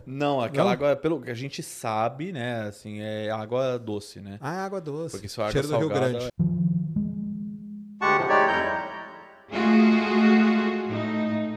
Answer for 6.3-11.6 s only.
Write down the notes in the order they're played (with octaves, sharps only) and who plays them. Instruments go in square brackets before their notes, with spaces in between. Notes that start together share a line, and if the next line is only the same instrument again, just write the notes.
[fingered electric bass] D#3 F3
G#3
[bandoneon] D2 G#3 G4 F#5 A5 C#6
A2 C3 F3
G#3 A3 D#4 G4 C#5 D5
F2 G3 E4 A#5 G6
[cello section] G#3 A3 F4 F#4 G#4
A2 A3 D#4